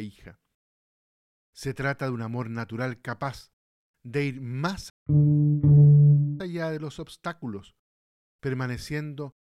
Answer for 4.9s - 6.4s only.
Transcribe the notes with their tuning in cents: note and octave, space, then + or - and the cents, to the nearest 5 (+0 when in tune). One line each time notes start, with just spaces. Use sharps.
D3 +15
D3 -10